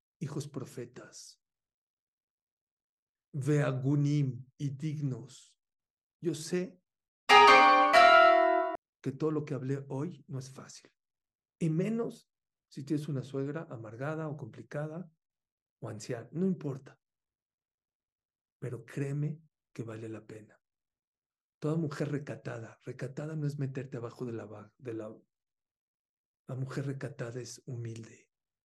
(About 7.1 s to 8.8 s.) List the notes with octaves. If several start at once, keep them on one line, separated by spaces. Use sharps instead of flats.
G#4 G5 A#5 D#6
D4 C5 G5 C#6
E4 F#4 F5 E6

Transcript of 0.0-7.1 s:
hijos profetas, Veagunim y dignos. Yo sé